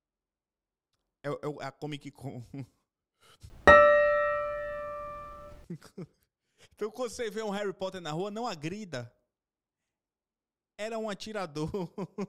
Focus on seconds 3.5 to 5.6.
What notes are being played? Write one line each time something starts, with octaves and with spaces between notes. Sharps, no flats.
D5 E6 A#6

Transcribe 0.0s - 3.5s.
é, é a Comic Con.